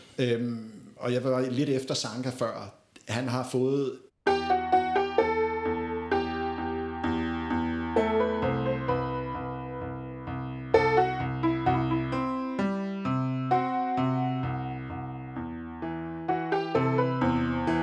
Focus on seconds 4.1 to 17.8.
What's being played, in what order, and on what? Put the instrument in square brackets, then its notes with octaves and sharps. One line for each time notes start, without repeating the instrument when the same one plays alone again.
[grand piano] E2 [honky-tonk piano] G4
[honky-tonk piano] F#4
[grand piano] E2 [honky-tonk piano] F#4
[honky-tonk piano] G4
[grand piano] E2 [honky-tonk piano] A4
[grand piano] E2
[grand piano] E2 [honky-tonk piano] G4
[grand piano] E2
E2
E2
[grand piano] A3 [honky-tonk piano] A4
[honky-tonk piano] B4
[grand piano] C2 [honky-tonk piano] C5
[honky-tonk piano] C5
[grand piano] C2 [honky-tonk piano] B4
[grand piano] C2
C2
C2
[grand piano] C2 [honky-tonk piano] A4
[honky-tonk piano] F#4
[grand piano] C2
[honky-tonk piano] E4
[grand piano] C2 [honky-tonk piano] F#4
[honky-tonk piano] E4
E4
[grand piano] C4
G3
C3
[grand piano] C4 [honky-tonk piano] F#4
[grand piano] C3
C2
C2
E2
E3
[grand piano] E3 [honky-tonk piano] F#4
[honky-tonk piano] G4
[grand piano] C3 [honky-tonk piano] A4
[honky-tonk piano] B4
[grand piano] E2 [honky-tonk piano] C5
[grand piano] E3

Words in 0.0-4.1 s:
Øhm, og jeg var lidt efter Sanka før. Han har fået